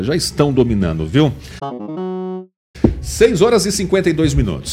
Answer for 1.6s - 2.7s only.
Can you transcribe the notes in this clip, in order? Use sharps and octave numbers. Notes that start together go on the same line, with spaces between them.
C#3
B2
G#2
D#3
F#3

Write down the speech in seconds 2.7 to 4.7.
6 horas e 52 minutos.